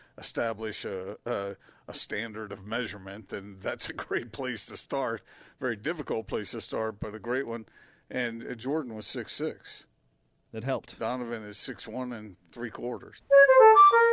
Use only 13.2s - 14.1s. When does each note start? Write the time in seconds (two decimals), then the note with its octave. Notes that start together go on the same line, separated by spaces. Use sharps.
13.31 C#5
13.47 C5
13.59 A4
13.75 D6
13.92 A#4